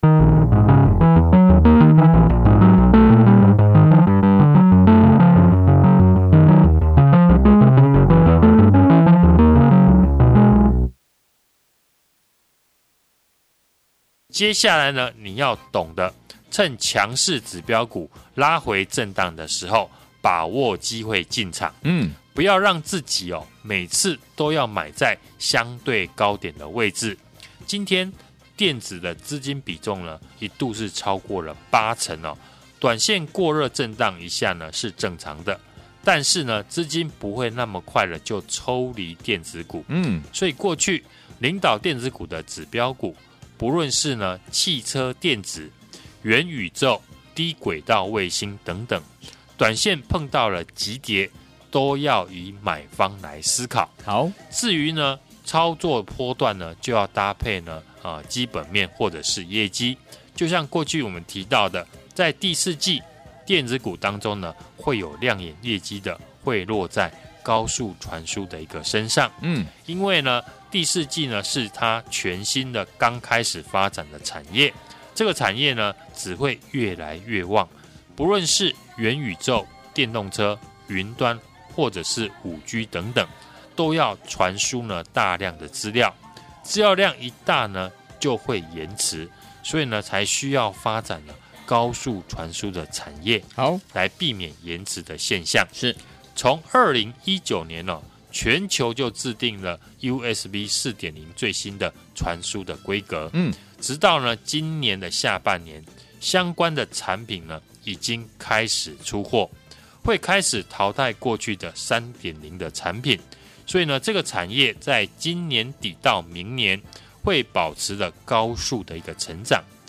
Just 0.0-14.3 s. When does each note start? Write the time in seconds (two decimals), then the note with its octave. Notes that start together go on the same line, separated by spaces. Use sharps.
0.03 D#3
0.20 A#1
0.36 A#1
0.52 G#2
0.68 C#3
0.85 F1
1.01 E3
1.16 E2
1.33 F#3
1.49 D#2
1.65 A#3
1.80 D#3
1.98 E3
2.13 A#1
2.30 A#1
2.45 G#2
2.61 F#3
2.78 B1
2.93 A3
3.10 A#2
3.26 G3
3.42 G#2
3.59 G#2
3.75 D#3
3.91 F3
4.07 G2
4.23 G2
4.40 D3
4.55 F#3
4.72 F#2
4.87 A3
5.03 C#3
5.20 F3
5.36 F#2
5.52 F#2
5.67 C#3
5.84 F#3
6.00 F#2
6.16 F#2
6.33 D#3
6.48 F#3
6.64 D#2
6.81 D#2
6.97 C#3
7.13 F3
7.29 C2
7.45 G#3
7.61 C3
7.77 C#3
7.94 F#1
8.10 E3
8.26 E2
8.42 A3
8.59 G2
8.74 C#4
8.90 E3
9.06 F3
9.23 D#2
9.39 A#3
9.55 C#3
9.71 F#3
9.87 C#2
10.03 C#2
10.20 B2
10.35 G#3
10.52 B1